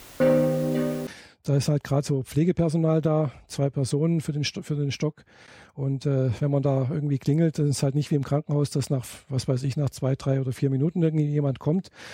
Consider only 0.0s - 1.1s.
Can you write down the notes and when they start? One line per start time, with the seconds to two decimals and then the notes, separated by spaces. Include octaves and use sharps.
0.20 D#3 B3 D#4 G4 C5 D5
0.74 D#3 B3 D#4 G4 D5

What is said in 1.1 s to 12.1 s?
da ist halt gerade so Pflegepersonal da, zwei Personen für den, für den Stock. Und äh, wenn man da irgendwie klingelt, dann ist es halt nicht wie im Krankenhaus, dass nach, was weiß ich, nach zwei, drei oder vier Minuten irgendwie jemand kommt,